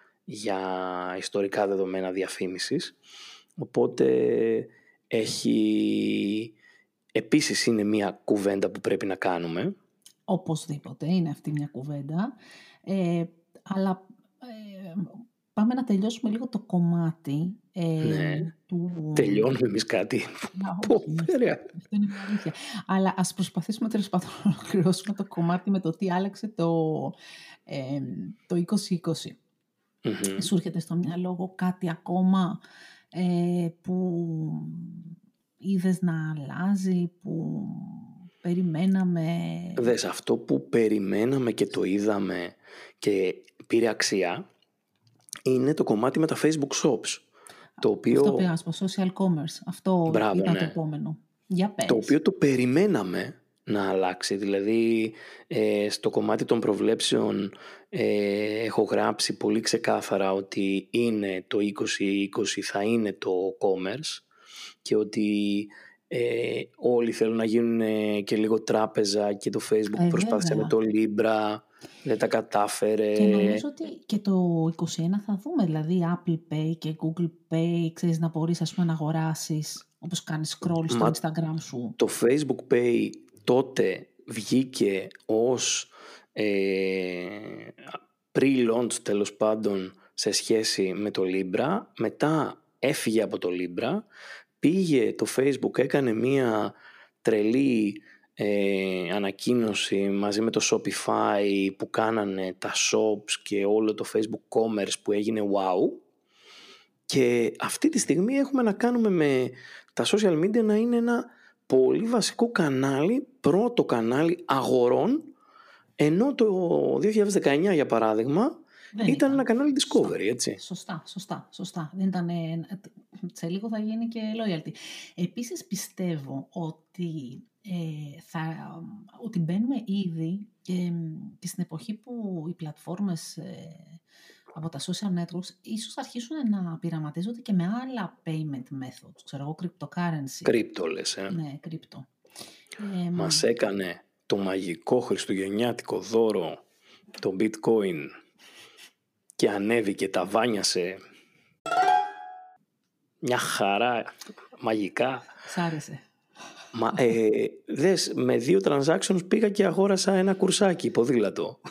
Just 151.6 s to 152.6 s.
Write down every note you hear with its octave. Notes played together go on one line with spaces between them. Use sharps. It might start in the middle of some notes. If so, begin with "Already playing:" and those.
E5
F5
F#5
G4
G#5